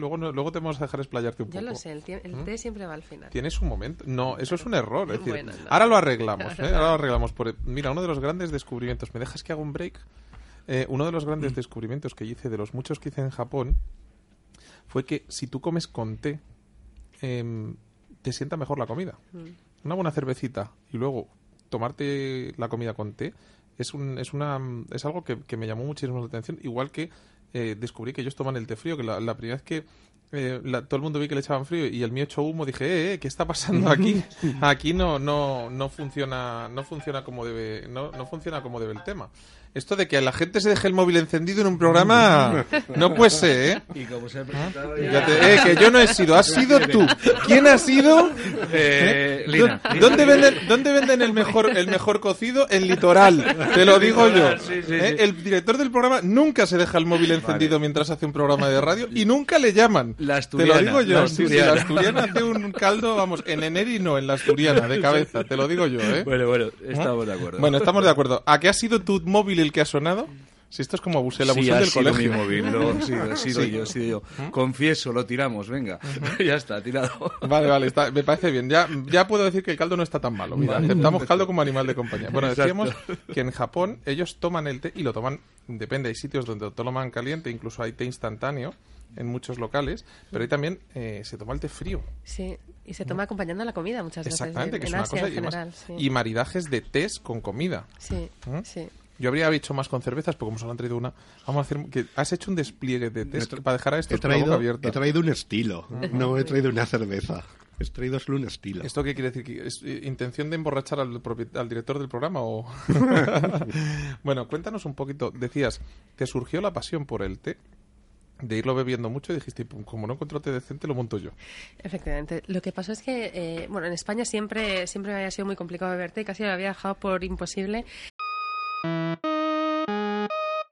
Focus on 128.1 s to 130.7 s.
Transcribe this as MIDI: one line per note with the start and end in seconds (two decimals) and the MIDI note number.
128.19 128.82 87
128.84 129.14 52
129.24 129.85 63
129.88 130.26 56
130.30 130.61 75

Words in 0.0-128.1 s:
Luego, no- luego te vamos a dejar explayarte un Yo poco. lo sé, el, el té siempre va al final. Tienes un momento. No, eso es un error. Es decir, Bueno, no. ahora lo arreglamos. ¿eh? Ahora lo arreglamos. Por, mira, uno de los grandes descubrimientos. ¿Me dejas que haga un break? Eh, uno de los grandes descubrimientos que hice, de los muchos que hice en Japón, fue que si tú comes con té, em, te sienta mejor la comida. Una buena cervecita y luego tomarte la comida con té es, un, es, una, es algo que, que me llamó muchísimo la atención. Igual que eh, descubrí que ellos toman el té frío, que la, la primera vez que eh, la- todo el mundo vi que le echaban frío y el mío echó humo, dije, eh, eh, ¿qué está pasando aquí? Aquí no, no, no funciona, no funciona como debe, no, no funciona como debe el tema. Esto de que la gente se deje el móvil encendido en un programa, no puede ser, ¿eh? Y como se ha presentado Ya te- eh, que yo no he sido, has sido tú. ¿Quién ha sido? Eh, ¿Dó- Lina. ¿Dónde venden, dónde venden el mejor el mejor cocido? En Litoral, te lo digo yo. Sí, sí, ¿Eh? sí. El director del programa nunca se deja el móvil encendido mientras hace un programa de radio y nunca le llaman. La te lo asturiana, digo yo. la Sí, sí, la asturiana. asturiana hace un caldo, vamos, en Eneri no, en la asturiana, de cabeza, te lo digo yo, ¿eh? Bueno, bueno, estamos de acuerdo. Bueno, estamos de acuerdo. ¿A qué ha sido tu móvil el que ha sonado? Si esto es como abusé, el sí, abusé ha del sido colegio. mi móvil, lo, sido, he sido Sí. yo, he sido yo. Confieso, lo tiramos, venga. ya está, tirado. Vale, vale, está- me parece bien. Ya, ya puedo decir que el caldo no está tan malo. Mira, aceptamos caldo como animal de compañía. Bueno, Exacto. decíamos que en Japón ellos toman el té y lo toman, depende, hay sitios donde lo toman caliente, incluso hay té instantáneo en muchos locales, pero ahí también eh, se toma el té frío. Sí, y se toma acompañando la comida muchas veces. Exactamente, en, que es en una Asia cosa en y, además- general. sí. y maridajes de tés con comida. Sí, ¿Mm? sí. Yo habría hecho más con cervezas, pero como solo han traído una, vamos a hacer que has hecho un despliegue de tra- para dejar a esto con la boca abierta. he traído un estilo, no he traído una cerveza. He traído solo un estilo. ¿Esto qué quiere decir? ¿Que ¿Es eh, intención de emborrachar al, al director del programa o...? bueno, cuéntanos un poquito. Decías, ¿te surgió la pasión por el té? De irlo bebiendo mucho y dijiste, "Pum, como no encuentro té decente, lo monto yo. Efectivamente. Lo que pasó es que, eh, bueno, en España siempre, siempre me había sido muy complicado beber té, casi lo había dejado por imposible.